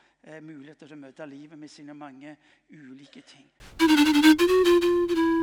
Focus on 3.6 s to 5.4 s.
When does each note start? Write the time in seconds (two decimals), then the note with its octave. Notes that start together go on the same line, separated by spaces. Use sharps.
3.80 E4
3.88 D#4
3.96 D4
4.05 D#4
4.13 D4
4.22 D#4
4.39 F4
4.48 F#4
4.65 F4
4.81 F4
5.08 F4
5.15 E4